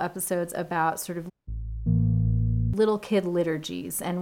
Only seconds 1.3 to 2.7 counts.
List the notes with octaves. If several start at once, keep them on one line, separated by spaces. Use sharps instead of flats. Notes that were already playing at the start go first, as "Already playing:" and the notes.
A1
A2 E3 A#3
A1